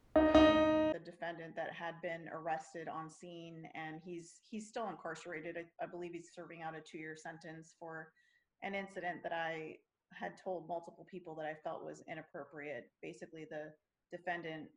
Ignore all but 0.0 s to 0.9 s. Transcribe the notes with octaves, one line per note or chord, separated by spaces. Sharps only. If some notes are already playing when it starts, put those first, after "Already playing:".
D#4
D#4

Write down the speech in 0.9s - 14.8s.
a defendant that had been arrested on scene and he's he's still incarcerated. I, I believe he's serving out a two-year sentence for an incident that I had told multiple people that I felt was inappropriate. Basically, the defendant